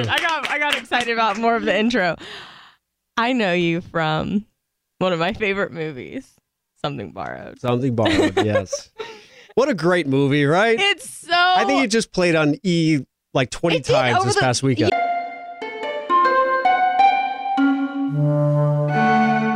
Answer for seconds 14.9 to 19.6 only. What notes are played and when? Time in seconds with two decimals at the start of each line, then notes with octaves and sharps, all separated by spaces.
14.92 F5
15.62 A4
15.83 D5
16.09 F4
16.25 C5
16.65 F#5
16.99 G5
17.57 C#4
18.08 D3
18.90 A3 F#5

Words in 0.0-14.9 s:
I got I got excited about more of the intro. I know you from one of my favorite movies, Something Borrowed. Something borrowed. yes. What a great movie, right? It's so I think it just played on E like 20 It times this the- past weekend.